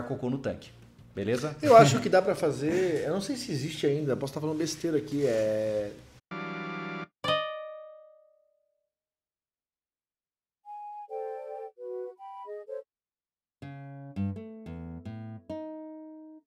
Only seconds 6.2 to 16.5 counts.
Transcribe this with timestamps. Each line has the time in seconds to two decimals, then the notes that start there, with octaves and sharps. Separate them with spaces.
6.31 E3 F#3 G3 D4 F5 D6
7.24 D5 D#5
10.65 G#5
11.10 A4 C5 D5 G5
11.78 F#4 B4
12.18 G5 B5
12.45 G#4 D#5
12.68 A4 C5 C#5
13.62 C#3
14.16 G2
14.36 A3
14.66 E2
15.05 A2
15.50 D#4